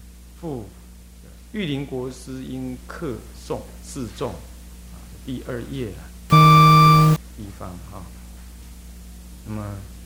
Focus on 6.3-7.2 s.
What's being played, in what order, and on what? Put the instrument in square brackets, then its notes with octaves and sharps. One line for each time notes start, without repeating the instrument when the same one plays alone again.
[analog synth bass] D#3 [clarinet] D6